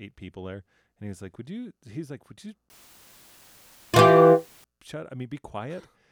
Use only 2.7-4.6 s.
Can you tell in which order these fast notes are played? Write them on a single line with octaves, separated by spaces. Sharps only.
F4 E3 G4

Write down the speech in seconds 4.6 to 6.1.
shut? I mean, be quiet."